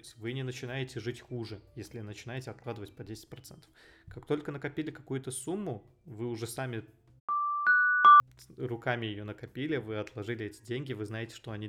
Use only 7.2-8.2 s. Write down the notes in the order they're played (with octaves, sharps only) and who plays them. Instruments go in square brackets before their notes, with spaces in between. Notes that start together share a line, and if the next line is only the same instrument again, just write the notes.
[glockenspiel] D6
F#6
D6